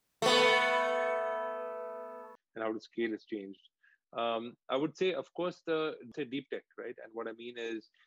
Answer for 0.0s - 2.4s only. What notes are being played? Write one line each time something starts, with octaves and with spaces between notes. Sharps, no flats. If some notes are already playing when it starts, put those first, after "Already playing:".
A3 B3